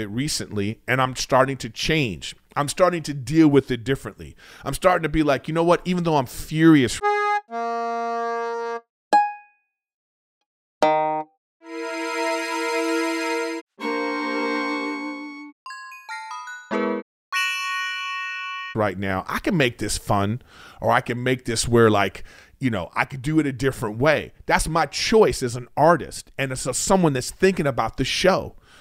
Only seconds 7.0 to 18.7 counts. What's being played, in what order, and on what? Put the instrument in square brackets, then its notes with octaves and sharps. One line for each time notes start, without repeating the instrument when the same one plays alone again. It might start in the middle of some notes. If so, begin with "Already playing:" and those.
[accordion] G#4
A#3
[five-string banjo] G#5
D#3
[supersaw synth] E4 A#4 C7 D#7
[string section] A#3 A#4 [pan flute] D4 [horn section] G4 C5 [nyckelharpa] C#6
[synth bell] C6 G#6
D#7
A5 F6 A#6 C7
B5 D#6
F#6
G#3 B3 E4 G#4 A#4 B4
[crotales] C#6 F#6 A#6 D7 E7 F#7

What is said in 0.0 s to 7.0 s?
it recently and I'm starting to change. I'm starting to deal with it differently. I'm starting to be like, you know what? Even though I'm furious